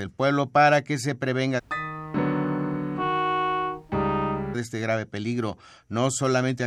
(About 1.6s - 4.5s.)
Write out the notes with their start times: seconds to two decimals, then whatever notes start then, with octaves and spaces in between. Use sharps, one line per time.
1.71 D#3 D#6 A6 B6
2.14 D3 F#3 B3
2.98 D#3 F#4
3.92 C#2 G3 D#4